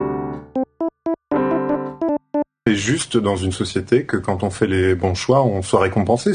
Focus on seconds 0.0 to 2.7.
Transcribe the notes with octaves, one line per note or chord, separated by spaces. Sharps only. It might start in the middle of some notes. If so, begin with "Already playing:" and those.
Already playing: D2 C3 G3 D4 F#4
C4
E4
E4
D3 G3 C4 D4
E4
D4
E4
D4
D4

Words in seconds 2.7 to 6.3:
et juste dans une société que quand on fait les bons choix, on soit récompensé.